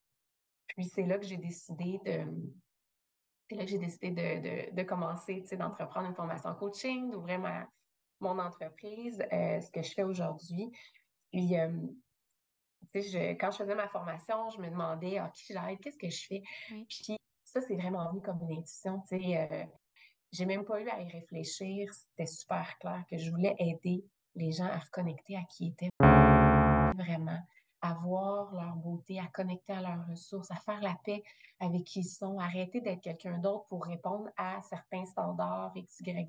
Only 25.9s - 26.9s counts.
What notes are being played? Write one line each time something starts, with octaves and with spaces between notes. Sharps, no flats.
D2 C#3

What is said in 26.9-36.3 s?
vraiment, à voir leur beauté, à connecter à leurs ressources, à faire la paix avec qui ils sont, arrêter d'être quelqu'un d'autre pour répondre à certains standards X, Y,